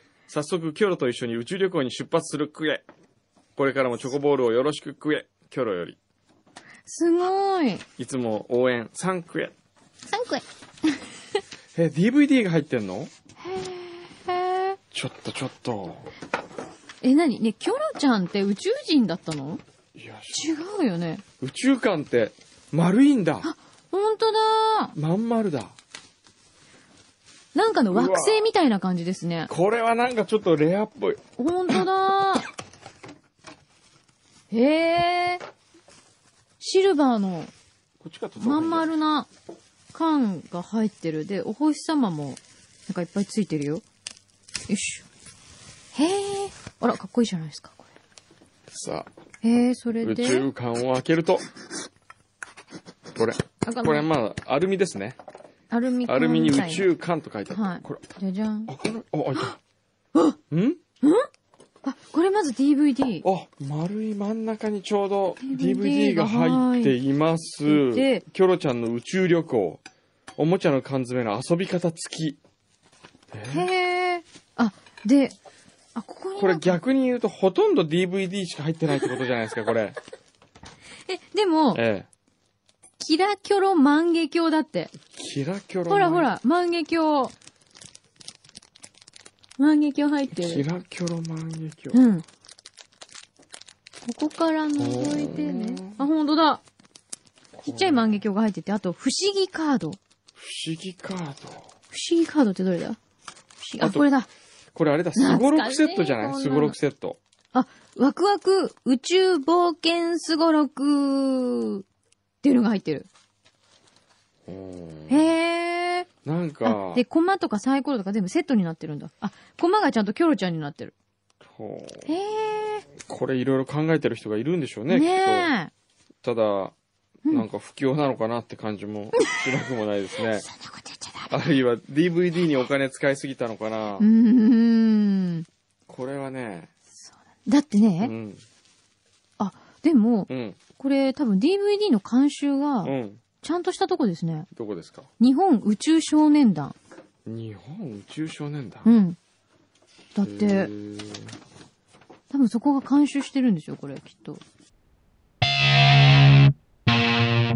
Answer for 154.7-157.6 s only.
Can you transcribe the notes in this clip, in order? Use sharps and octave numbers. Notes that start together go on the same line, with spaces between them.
C#2 F5
A#2